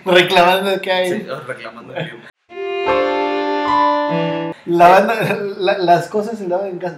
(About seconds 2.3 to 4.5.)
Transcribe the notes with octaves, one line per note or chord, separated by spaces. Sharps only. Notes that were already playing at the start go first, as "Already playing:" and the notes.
F4 G4
D4 A4 C5 C#6
D5 B5 C6
E3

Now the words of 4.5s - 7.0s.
La banda, la- las cosas se lavan en casa.